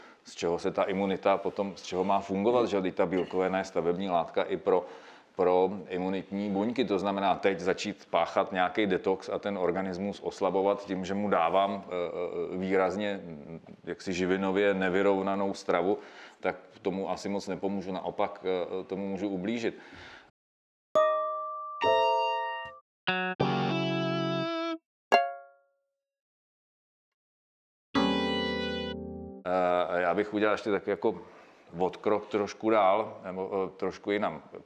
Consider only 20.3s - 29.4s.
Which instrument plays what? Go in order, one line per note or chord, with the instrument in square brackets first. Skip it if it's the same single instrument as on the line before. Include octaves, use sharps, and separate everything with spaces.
[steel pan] D#5 [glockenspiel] D6
[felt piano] A4 C5 E5 [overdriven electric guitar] A#5
[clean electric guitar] F#3
[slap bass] C#3 F#3 [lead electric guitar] A#3 G4
[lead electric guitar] E4
[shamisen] C#5 F5
[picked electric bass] E2 A#3 [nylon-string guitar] G3 C4 A4 [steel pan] C#4 [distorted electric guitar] B4